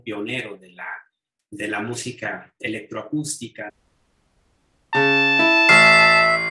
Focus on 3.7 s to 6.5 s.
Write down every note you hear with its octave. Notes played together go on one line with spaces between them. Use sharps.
C#3 A5
E4
A1 E5 F6 C7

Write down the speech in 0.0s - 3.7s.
pionero de la, de la música electroacústica,